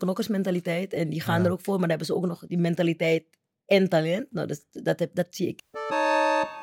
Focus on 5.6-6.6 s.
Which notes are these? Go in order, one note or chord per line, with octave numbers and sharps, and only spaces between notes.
A4 D5
D#4 C#5 A5 D#6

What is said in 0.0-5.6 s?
knokkersmentaliteit. En die gaan Ja. er ook voor, maar dan hebben ze ook nog die mentaliteit en talent. Nou, dat, dat, heb, dat zie ik